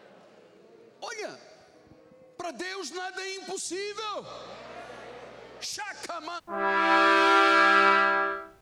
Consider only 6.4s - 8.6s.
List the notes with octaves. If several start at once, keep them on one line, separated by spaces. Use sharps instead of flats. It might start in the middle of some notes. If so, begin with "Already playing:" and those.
G3 E4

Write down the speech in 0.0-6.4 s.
Olha, para Deus nada é impossível.